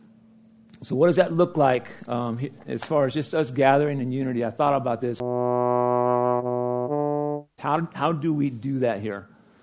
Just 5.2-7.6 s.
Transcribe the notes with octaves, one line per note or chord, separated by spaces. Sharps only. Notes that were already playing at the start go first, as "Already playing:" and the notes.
Already playing: B2
B2
D3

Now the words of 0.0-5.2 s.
So, what does that look like um, as far as just us gathering in unity? I thought about this.